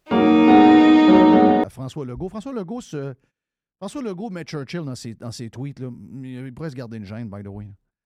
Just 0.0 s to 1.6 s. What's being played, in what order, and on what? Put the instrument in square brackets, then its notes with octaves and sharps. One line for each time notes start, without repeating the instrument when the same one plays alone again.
[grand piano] F#3 A#3 [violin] D#4
[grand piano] G#3 B3
F#3 A#3
G#3 B3